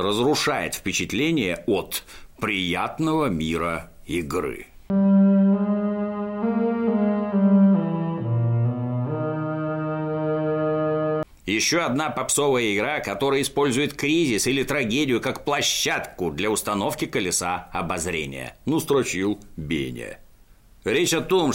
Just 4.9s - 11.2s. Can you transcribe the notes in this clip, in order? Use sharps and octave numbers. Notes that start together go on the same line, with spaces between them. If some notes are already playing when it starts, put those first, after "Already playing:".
Already playing: G3
G#3
A#3
G#3
G3
E3
A#2
B2
D#3